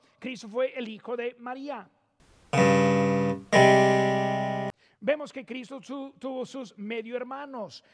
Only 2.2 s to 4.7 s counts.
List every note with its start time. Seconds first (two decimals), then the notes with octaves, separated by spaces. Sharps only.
2.53 G2 C#3
3.53 C3 G3 G#3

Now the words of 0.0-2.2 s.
Cristo fue el hijo de María.